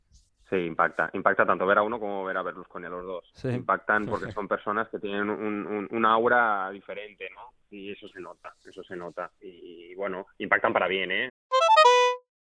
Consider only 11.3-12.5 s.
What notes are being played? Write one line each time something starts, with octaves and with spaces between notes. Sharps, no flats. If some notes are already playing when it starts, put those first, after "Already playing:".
C5
E5
A5
D#5
B4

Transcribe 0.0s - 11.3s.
Sí, impacta. Impacta tanto ver a uno como ver a Berlusconi a los dos. Sí. Impactan porque son personas que tienen un, un, un aura diferente, ¿no? Y eso se nota, eso se nota. Y, bueno, impactan para bien, ¿eh?